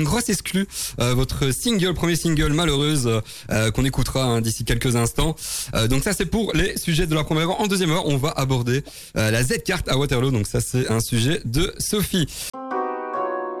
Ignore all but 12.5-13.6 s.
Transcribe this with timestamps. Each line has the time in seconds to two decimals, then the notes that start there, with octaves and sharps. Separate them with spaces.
12.53 C4
12.71 B3 D#4 F#4 G4
13.13 F#3 F4 C#5